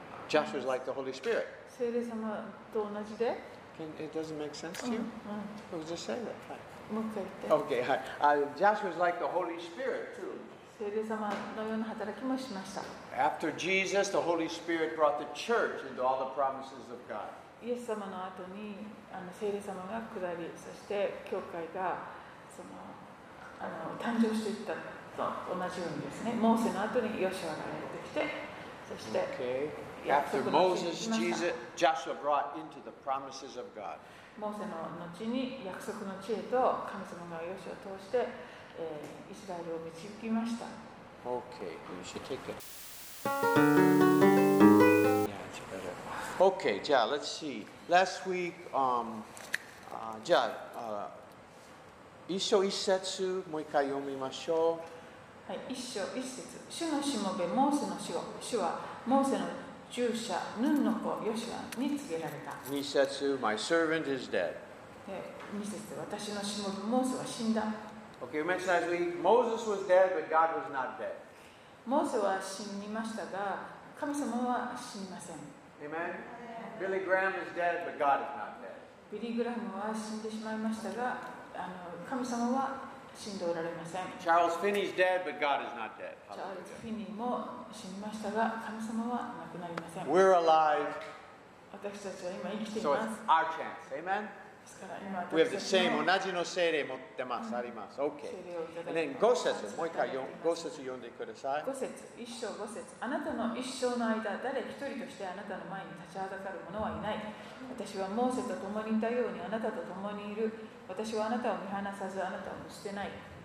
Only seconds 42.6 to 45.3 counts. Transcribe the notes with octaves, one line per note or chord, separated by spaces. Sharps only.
C#4
A#4
D3
F#3
F#4
G3
C5
G#2
B4
C4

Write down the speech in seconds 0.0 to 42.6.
Joshua was like the Holy Spirit. 聖霊様と同じで Can, it doesn't make sense うん to う you? ん We'll just say that. Hi. もう一回言って Okay, hi. Uh, Joshua was like the Holy Spirit too. 聖霊様のような働きもしました After Jesus, the Holy Spirit brought the church into all the promises of God. イエス様の後にあの聖霊様が下りそして教会がそのあの誕生していったと同じようにですねモーセの後にヨシュアがやってきて そして Okay. 約 After Moses, Jesus, Joshua brought into the promises of God. モーセの後に約束の地へと神様がヨシュアを通して、えーイスラエルを導きました Okay, you should take that.